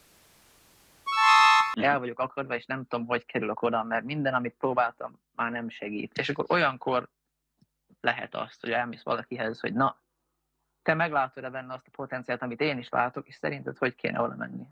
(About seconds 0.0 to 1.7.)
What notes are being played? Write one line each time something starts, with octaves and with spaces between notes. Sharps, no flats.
A5 C6 C#6 D#6 E6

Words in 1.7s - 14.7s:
uh-huh. el vagyok akadva, és nem tudom, hogy kerülök oda, mert minden, amit próbáltam, már nem segít. És akkor olyankor lehet azt, hogy elmész valakihez, hogy na, te meglátod-e benne azt a potenciált, amit én is látok, és szerinted hogy kéne oda menni.